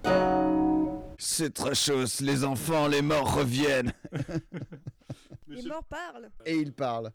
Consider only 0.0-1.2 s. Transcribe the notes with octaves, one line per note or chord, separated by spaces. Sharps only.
C#3 F#3 D#4 F#5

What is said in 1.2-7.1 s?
C'est très chose, les enfants, les morts reviennent. Les morts parlent. Et ils parlent.